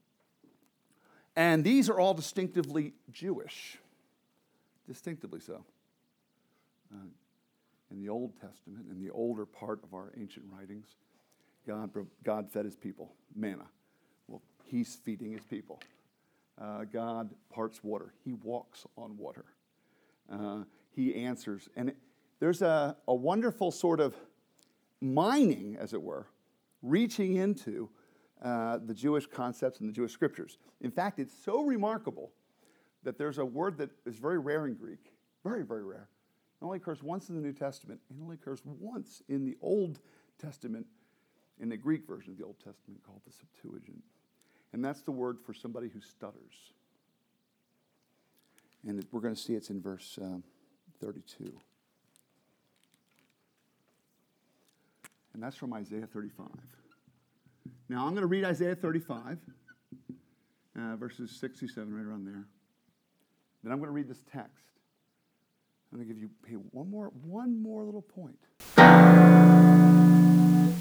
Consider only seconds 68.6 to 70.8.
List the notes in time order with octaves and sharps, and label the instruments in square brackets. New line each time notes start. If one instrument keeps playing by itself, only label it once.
[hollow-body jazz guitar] D3 F3 B3 G5 A#5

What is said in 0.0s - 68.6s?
And these are all distinctively Jewish, distinctively so. Uh, in the Old Testament, in the older part of our ancient writings, God, God fed his people manna. Well, he's feeding his people. Uh, God parts water, he walks on water. Uh, he answers. And there's a, a wonderful sort of mining, as it were, reaching into uh, the Jewish concepts and the Jewish scriptures. In fact, it's so remarkable that there's a word that is very rare in Greek, very, very rare. It only occurs once in the New Testament, it only occurs once in the Old Testament, in the Greek version of the Old Testament called the Septuagint. And that's the word for somebody who stutters. And we're going to see it's in verse um, 32. And that's from Isaiah 35. Now, I'm going to read Isaiah 35, uh, verses 67, right around there. Then I'm going to read this text. I'm going to give you hey, one, more, one more little point